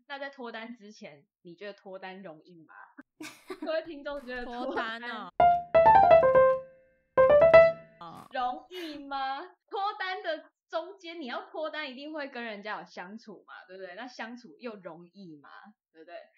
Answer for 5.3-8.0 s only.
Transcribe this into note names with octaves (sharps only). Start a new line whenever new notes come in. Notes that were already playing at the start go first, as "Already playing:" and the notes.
F5
E5
A5
G5
F5
E5
C5
C5
C5
D5
E5
E5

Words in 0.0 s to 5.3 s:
那在脱单之前，你觉得脱单容易吗？各位听众觉得脱单